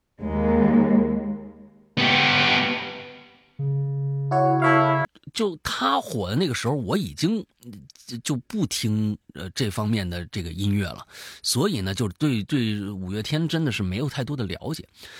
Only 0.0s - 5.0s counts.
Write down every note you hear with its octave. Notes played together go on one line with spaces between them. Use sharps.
D#2 G#3
B3 G4
C#3
E4 F#4 C#5
E4 A4 C#5 F5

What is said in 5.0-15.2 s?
就他火的那个时候，我已经就不听呃这方面的这个音乐了，所以呢，就对对五月天真的是没有太多的了解。